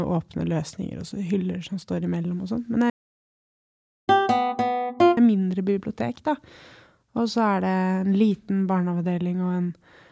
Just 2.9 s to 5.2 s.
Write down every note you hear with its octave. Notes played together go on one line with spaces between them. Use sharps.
G4
B3
B3
F4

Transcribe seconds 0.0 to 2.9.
åpne løsninger og så hyller som står imellom og sånt. Men det